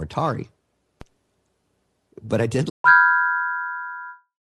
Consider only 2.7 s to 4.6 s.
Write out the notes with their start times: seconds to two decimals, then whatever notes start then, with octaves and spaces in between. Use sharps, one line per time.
2.84 B5 F6 G6 G#6